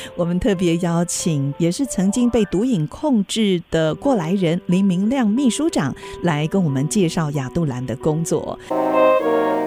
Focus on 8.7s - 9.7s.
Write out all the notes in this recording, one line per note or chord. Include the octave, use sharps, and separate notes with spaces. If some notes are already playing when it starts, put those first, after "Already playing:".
Already playing: C3 F#3 C4 D#4
C5 D#5
C3 F#3 A#3 D#4 A#4 C#5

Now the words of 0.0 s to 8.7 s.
我们特别邀请，也是曾经被毒瘾控制的过来人林明亮秘书长来跟我们介绍亚杜兰的工作。